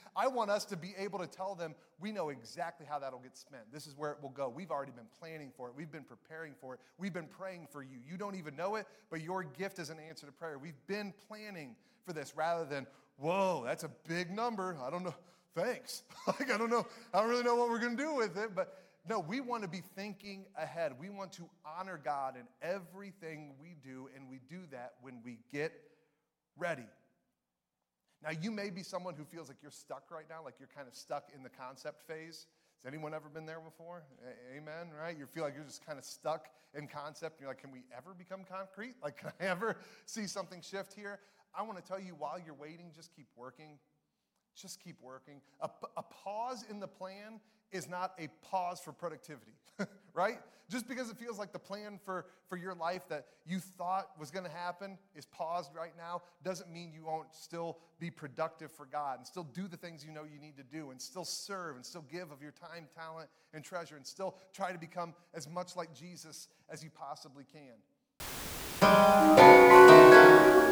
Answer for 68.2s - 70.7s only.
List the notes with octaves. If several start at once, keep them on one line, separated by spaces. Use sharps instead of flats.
G3 G#3
D#4
C#3 B3 F#4 C5 A5 C#7
F#4 A5 C6 B6
D#3 D#4 E5
A#3 C#4 G#6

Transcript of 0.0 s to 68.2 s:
I want us to be able to tell them we know exactly how that'll get spent. This is where it will go. We've already been planning for it, we've been preparing for it, we've been praying for you. You don't even know it, but your gift is an answer to prayer. We've been planning for this rather than, whoa, that's a big number. I don't know. Thanks. like, I don't know. I don't really know what we're going to do with it, but no, we want to be thinking ahead. We want to honor God in everything we do, and we do that when we get ready. Now, you may be someone who feels like you're stuck right now, like you're kind of stuck in the concept phase. Has anyone ever been there before? Amen, right? You feel like you're just kind of stuck in concept. And you're like, can we ever become concrete? Like, can I ever see something shift here? I want to tell you while you're waiting, just keep working. Just keep working. A, a, pause in the plan is not a pause for productivity, right? Just because it feels like the plan for, for your life that you thought was going to happen is paused right now doesn't mean you won't still be productive for God and still do the things you know you need to do and still serve and still give of your time, talent, and treasure and still try to become as much like Jesus as you possibly can.